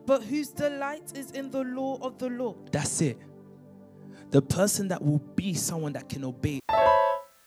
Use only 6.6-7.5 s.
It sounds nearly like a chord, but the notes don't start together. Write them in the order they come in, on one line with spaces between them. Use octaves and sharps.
A5 E5 C#5 C5 B5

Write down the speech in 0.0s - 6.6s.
but whose delight is in the law of the Lord. That's it. The person that will be someone that can obey